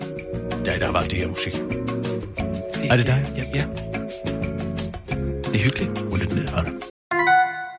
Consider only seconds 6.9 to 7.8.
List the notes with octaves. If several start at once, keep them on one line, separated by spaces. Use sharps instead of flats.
F4
B5
F#5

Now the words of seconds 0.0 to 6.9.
Da der var det her musik. Er det dig? Ja, ja. Det er hyggeligt. Skru lidt ned det.